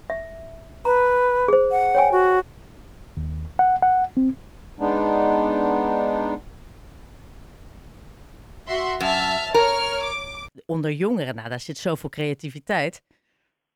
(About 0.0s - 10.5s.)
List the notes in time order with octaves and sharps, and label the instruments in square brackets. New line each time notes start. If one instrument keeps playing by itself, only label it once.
[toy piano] E5
[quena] B4 [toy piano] A#5
[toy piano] G#4 C5
[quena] F#5
[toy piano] C#5 G5 G#5
[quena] F#4
[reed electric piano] D#2
F#5
F#5
C4
[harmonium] G#3 B3 D4 D#4
[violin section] F#4 E5 C6
[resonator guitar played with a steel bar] F#2 [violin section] E5 A5 F6
[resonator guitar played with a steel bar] A#4 [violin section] C#5 F6
[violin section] D6